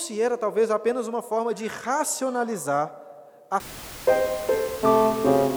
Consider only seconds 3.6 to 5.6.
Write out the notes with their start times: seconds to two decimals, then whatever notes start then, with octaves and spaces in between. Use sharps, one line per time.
4.07 C5 D#5 G5
4.49 A4 C5
4.83 C3 A3 D6
5.24 C#3 C4 F#4 G4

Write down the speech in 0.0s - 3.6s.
se era talvez apenas uma forma de racionalizar a